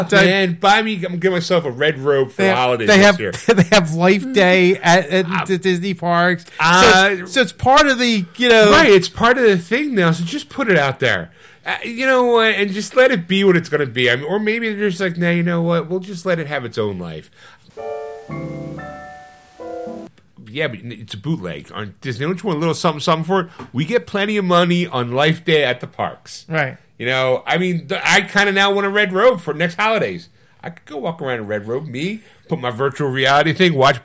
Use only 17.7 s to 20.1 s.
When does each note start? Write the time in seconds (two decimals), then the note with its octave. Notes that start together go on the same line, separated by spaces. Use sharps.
17.77 A4 C#5 D5 F5 G5
18.28 D2 E3 G3 C4 C#6 C7
18.77 D5 F#5 E6 A6
19.59 E4 B4 C5 F5
19.86 G3 G#3 A#3 E4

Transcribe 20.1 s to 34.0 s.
Yeah, but it's a bootleg on Disney. Don't you want a little something, something for it? We get plenty of money on Life Day at the parks. right. You know, I mean, I kind of now want a red robe for next holidays. I could go walk around in red robe, me, put my virtual reality thing, watch